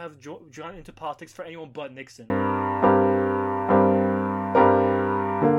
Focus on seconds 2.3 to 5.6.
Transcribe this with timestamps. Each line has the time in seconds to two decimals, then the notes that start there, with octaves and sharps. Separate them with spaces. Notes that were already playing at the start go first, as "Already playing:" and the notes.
Already playing: G2 G3 C4 G4 A#4
2.82 G2 G3 C4 G4 A#4
3.69 G2 G3 C4 G4 A#4
4.55 G2 G3 C4 G4 A#4
5.42 D3 A#3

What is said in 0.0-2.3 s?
have jo- gone into politics for anyone but Nixon.